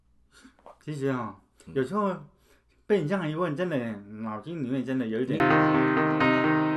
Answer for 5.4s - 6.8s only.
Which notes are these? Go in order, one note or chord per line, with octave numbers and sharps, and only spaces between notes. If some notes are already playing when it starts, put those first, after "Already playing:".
Already playing: C3 D#3 F4
D#3
C3
D#3
C3 D#4
D#3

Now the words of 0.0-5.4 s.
其实啊，有时候被你这样一问，真的脑筋里面真的有一点。